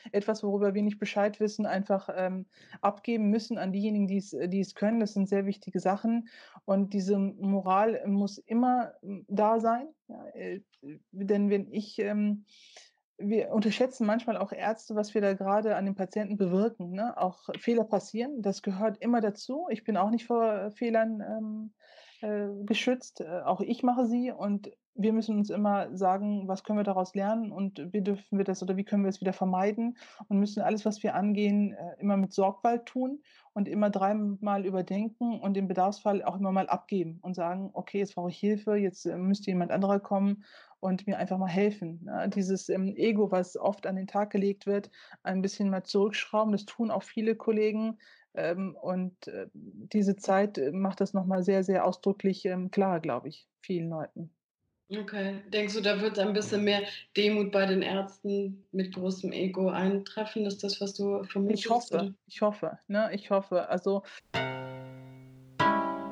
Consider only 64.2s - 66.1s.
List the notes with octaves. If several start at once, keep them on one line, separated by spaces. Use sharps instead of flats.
C3 F5 F#5
G3 G#3 C#4 E4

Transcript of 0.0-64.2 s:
etwas, worüber wir nicht Bescheid wissen, einfach ähm, abgeben müssen an diejenigen, die es, die es können. Das sind sehr wichtige Sachen. Und diese Moral muss immer da sein ja, denn wenn ich, ähm, wir unterschätzen manchmal auch Ärzte, was wir da gerade an den Patienten bewirken. Ne? Auch Fehler passieren, das gehört immer dazu. Ich bin auch nicht vor Fehlern ähm, äh, geschützt. Äh, auch ich mache sie und wir müssen uns immer sagen, was können wir daraus lernen und wie dürfen wir das oder wie können wir es wieder vermeiden und müssen alles, was wir angehen, äh, immer mit Sorgfalt tun und immer dreimal überdenken und im Bedarfsfall auch immer mal abgeben und sagen, okay, jetzt brauche ich Hilfe, jetzt äh, müsste jemand anderer kommen und mir einfach mal helfen. Dieses ähm, Ego, was oft an den Tag gelegt wird, ein bisschen mal zurückschrauben, das tun auch viele Kollegen, ähm, und äh, diese Zeit macht das nochmal sehr, sehr ausdrücklich ähm, klar, glaube ich, vielen Leuten. Okay. Denkst du, da wird ein bisschen mehr Demut bei den Ärzten mit großem Ego eintreffen? Ist das, was du vermutest? Ich hoffe, ich hoffe, ne? Ich hoffe. Also